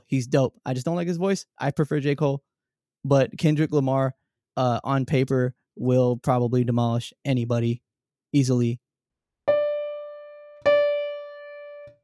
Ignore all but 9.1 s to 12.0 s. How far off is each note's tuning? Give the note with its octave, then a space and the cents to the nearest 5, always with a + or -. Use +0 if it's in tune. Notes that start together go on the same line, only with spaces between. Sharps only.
D5 +5
D5 -15